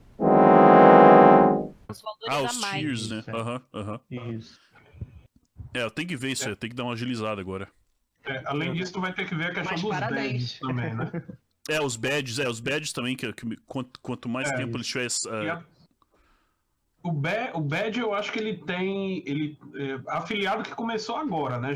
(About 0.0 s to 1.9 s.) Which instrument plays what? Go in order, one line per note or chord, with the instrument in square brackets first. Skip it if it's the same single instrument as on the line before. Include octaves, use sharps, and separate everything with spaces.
[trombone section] D#3 E3 F#3 G#3 B3 C4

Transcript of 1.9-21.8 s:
uns valores Ah, a os mais. tiers, né? Isso, é. Aham, aham. Isso. É, eu tenho que ver isso aí, eu tenho que dar uma agilizada agora. É, além disso, tu vai ter que ver a questão Mas dos parabéns. badges também, né? É, os badges, é, os badges também, que, que quanto, quanto mais É, tempo eles tivessem. E é, a- O, ba o badge eu acho que ele tem. Ele, é, afiliado que começou agora, né?